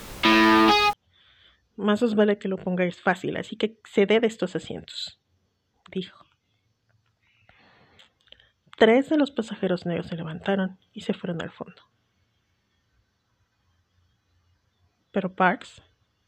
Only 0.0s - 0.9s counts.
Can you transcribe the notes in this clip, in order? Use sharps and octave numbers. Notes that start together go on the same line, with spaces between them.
A2
G#4